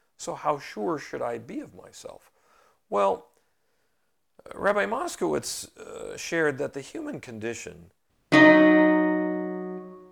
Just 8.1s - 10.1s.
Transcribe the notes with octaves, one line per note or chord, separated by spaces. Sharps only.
F#3 D#4 D#5